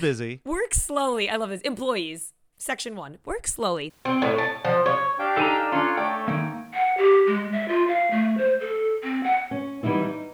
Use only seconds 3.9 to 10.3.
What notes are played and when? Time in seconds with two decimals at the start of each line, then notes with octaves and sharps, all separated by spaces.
4.05 C4
4.22 A2
4.38 A5
4.65 F3
4.86 C#5
5.19 D4 G4 F5 G5
5.37 D#4 A4 G#5 A#5
5.72 C#4 D4 F4 C#5
5.97 A3 D5 G5
6.28 G#2 D#3 A#3
6.74 F#5
6.98 G4
7.27 G#3
7.52 E5
7.68 F4
7.88 F5
8.11 A3
8.38 C5
8.60 A4
9.04 C4
9.24 F#5
9.51 C#4
9.83 E3 G3 B3 D#4 E4
10.02 D#4